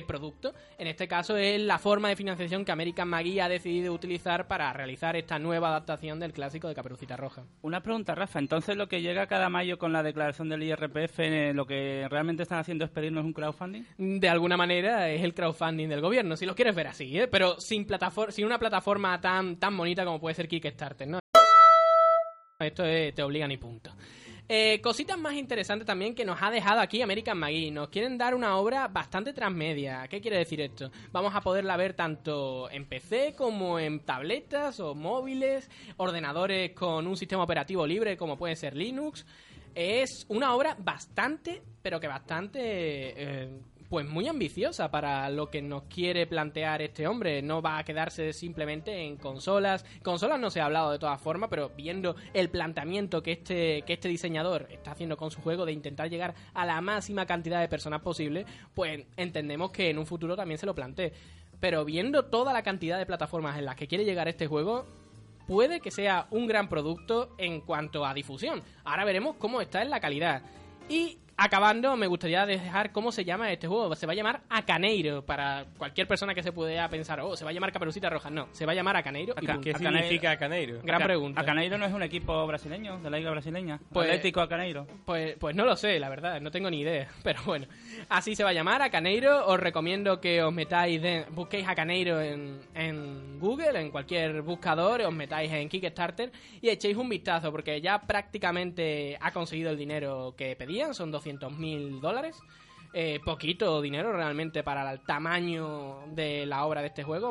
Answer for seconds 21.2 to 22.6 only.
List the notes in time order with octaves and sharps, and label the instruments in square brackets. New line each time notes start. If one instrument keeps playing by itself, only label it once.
[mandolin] E5